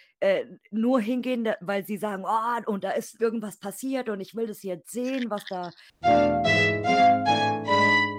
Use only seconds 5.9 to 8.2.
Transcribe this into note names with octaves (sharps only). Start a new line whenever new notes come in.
E2 B2 A3 D4 F5
G#2 E3 G#3 E5
G#2 F3 G#3 C4 F5
A2 E3 A3 D4 G#5
G#2 G#3 D4 B5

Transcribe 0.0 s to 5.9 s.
äh, nur hingehen, weil sie sagen, oh, und da ist irgendwas passiert und ich will das jetzt sehen, was da